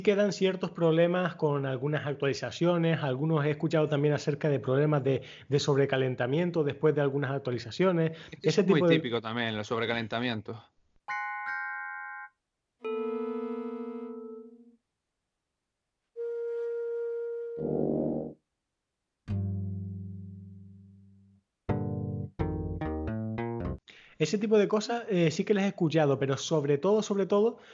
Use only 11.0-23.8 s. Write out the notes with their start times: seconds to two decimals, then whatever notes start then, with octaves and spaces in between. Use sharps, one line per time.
11.08 G#5 C6 F#6 A#6 C7 C#7
11.46 F6 G6 A#6 C#7
12.85 A#3 B3 A4
16.16 A#4
17.59 G1 D#2
19.28 G2 F3
21.69 G2 A#2 D3
22.39 G#1 F2 D#3
22.81 D#2 D#3
23.07 A2
23.38 A#2
23.60 C2 F2